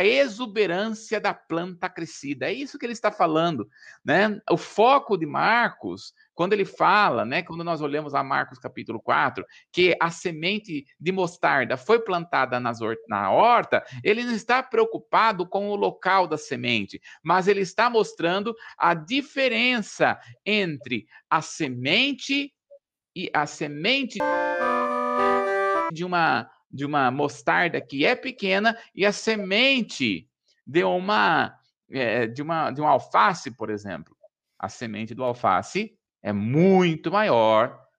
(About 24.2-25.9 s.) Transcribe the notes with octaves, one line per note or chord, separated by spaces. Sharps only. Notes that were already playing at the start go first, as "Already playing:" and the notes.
Already playing: D4 C5
F4
B3 D5
B3
G4
G4
E4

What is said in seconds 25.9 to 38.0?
de uma de uma mostarda que é pequena e a semente de uma é, de uma de alface, por exemplo. A semente do alface é muito maior